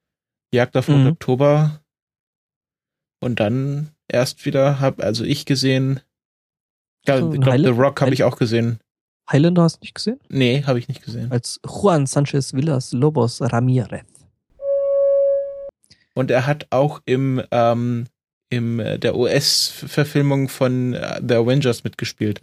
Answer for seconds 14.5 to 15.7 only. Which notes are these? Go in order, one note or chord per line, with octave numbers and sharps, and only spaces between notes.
C#5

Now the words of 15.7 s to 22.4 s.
Und er hat auch im, ähm, im äh, der US-Verfilmung von äh, The Avengers mitgespielt.